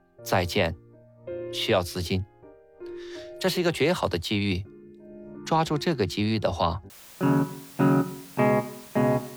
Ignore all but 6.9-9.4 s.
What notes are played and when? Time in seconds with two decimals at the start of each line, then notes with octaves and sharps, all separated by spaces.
7.21 D#2 C#3 F#3
7.79 D#2 C#3 F#3
8.37 C#2 B2 G#3
8.95 C#2 B2 G#3